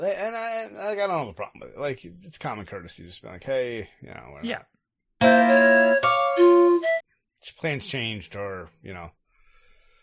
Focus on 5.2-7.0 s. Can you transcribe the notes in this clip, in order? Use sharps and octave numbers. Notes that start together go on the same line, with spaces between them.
A#3 E4 F4 C5
C#5
C#5 F5 D6
F4
E5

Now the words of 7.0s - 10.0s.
plans changed or, you know.